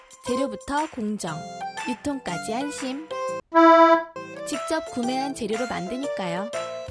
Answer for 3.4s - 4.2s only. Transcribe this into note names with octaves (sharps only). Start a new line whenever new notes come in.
E4